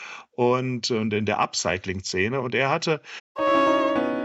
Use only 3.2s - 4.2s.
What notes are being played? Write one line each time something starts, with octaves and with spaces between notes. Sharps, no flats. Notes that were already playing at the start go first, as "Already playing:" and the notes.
D#4 C#5
E4
C#4 D#4
C#4 D#4
B3 C#4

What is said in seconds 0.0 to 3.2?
und, und in der Upcycling-Szene. Und er hatte